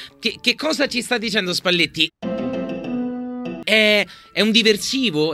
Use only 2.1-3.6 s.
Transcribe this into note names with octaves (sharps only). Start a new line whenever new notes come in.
A2 A3 C4
B2 B3
A2 A3
E3
D3 B3
E3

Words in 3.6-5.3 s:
È, è un diversivo?